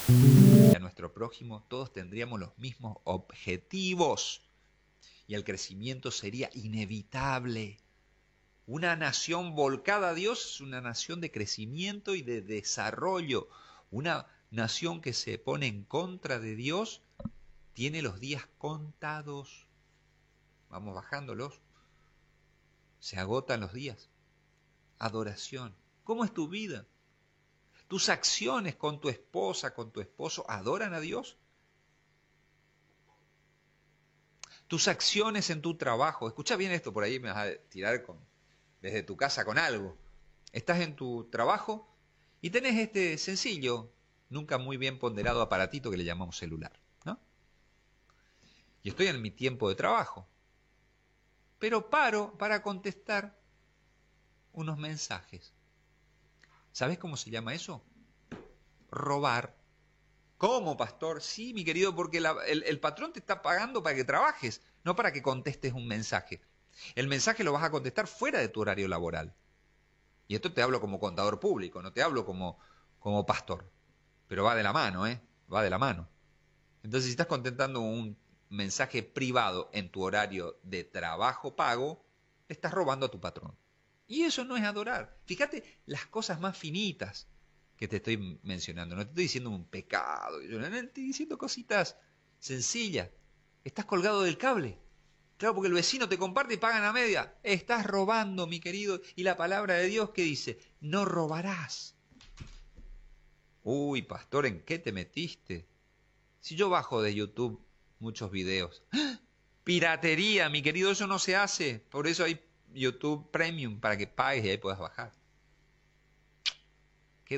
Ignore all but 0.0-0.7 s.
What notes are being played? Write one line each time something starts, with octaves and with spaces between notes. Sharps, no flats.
B2
C#3
G3
A3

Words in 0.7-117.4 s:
a nuestro prójimo, todos tendríamos los mismos objetivos y el crecimiento sería inevitable. Una nación volcada a Dios es una nación de crecimiento y de desarrollo. Una nación que se pone en contra de Dios tiene los días contados vamos bajándolos, se agotan los días. Adoración. ¿Cómo es tu vida? ¿Tus acciones con tu esposa, con tu esposo, adoran a Dios? Tus acciones en tu trabajo. Escucha bien esto, por ahí me vas a tirar con, desde tu casa con algo. Estás en tu trabajo y tenés este sencillo, nunca muy bien ponderado aparatito que le llamamos celular. ¿no? Y estoy en mi tiempo de trabajo pero paro para contestar unos mensajes. ¿Sabes cómo se llama eso? Robar. ¿Cómo, pastor? Sí, mi querido, porque el, patrón te está pagando para que trabajes, no para que contestes un mensaje. El mensaje lo vas a contestar fuera de tu horario laboral. Y esto te hablo como contador público, no te hablo como, como pastor. Pero va de la mano, ¿eh? Va de la mano. Entonces, si estás contestando un mensaje privado en tu horario de trabajo pago, estás robando a tu patrón. Y eso no es adorar. Fíjate las cosas más finitas que te estoy mencionando. No te estoy diciendo un pecado, no te estoy diciendo cositas sencillas. Estás colgado del cable. Claro, porque el vecino te comparte y pagan a media. Estás robando, mi querido. Y la palabra de Dios que dice, no robarás. Uy, pastor, ¿en qué te metiste? Si yo bajo de YouTube muchos videos. Piratería, mi querido, eso no se hace. Por eso hay YouTube Premium para que pagues y ahí puedas bajar. Qué